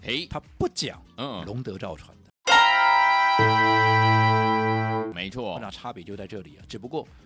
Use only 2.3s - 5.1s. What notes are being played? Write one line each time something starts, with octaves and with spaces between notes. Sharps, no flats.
E4 C5 F5 G5 A#5 B5
A2